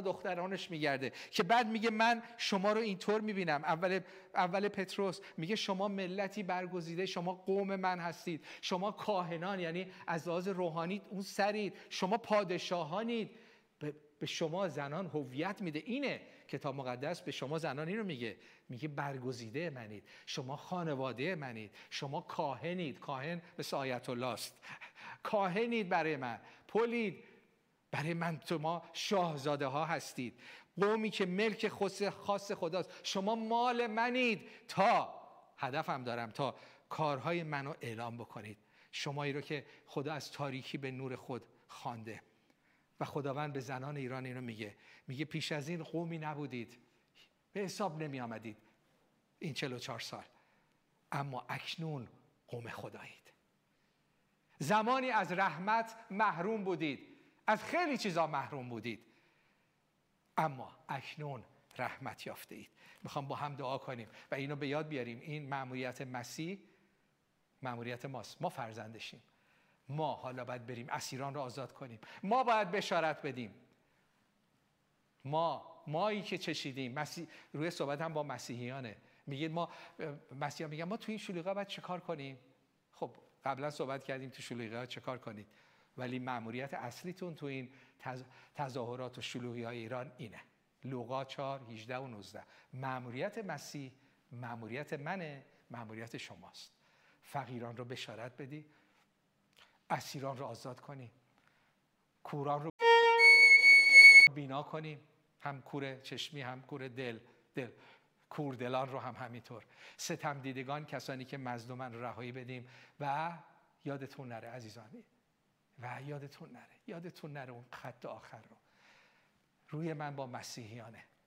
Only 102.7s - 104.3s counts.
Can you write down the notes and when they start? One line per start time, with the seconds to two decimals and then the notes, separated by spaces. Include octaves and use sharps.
102.81 A#4
103.20 C#7
103.59 C#7
103.92 C#7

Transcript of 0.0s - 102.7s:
دخترانش میگرده که بعد میگه من شما رو اینطور می‌بینم. اول اول پتروس میگه شما ملتی برگزیده شما قوم من هستید شما کاهنان یعنی از لحاظ روحانی اون سرید شما پادشاهانید. به شما زنان هویت میده. اینه کتاب مقدس به شما زنان اینو میگه. میگه برگزیده منید شما خانواده منید شما کاهنید. کاهن مثل آیت الله است. کاهنید برای من. پلید برای من تو ما شاهزاده ها هستید. قومی که ملک خاص خداست. شما مال منید. تا هدفم دارم تا کارهای منو اعلام بکنید. شمایی رو که خدا از تاریکی به نور خود خوانده. و خداوند به زنان ایران اینو میگه. میگه پیش از این قومی نبودید. به حساب نمی آمدید این 44 سال. اما اکنون قوم خدایید. زمانی از رحمت محروم بودید. از خیلی چیزا محروم بودید. اما اکنون رحمت یافته اید. می‌خوام با هم دعا کنیم و اینو به یاد بیاریم. این معمولیت مسیح معمولیت ماست. ما فرزندشیم. ما حالا باید بریم اسیران رو آزاد کنیم. ما باید بشارت بدیم. ما مایی که چشیدیم. مسیح روی صحبت هم با مسیحیانه. میگید ما مسیحیان میگن ما تو این شلوغه باید چه کار کنیم؟ خب قبلا صحبت کردیم تو شلوغه چه کار کنید؟ ولی مأموریت اصلیتون تو این تظاهرات و شلوغی های ایران اینه. لوقا 4 18 و 19 مأموریت مسیح مأموریت منه مأموریت شماست. فقیران رو بشارت بدی اسیران رو آزاد کنی. کوران رو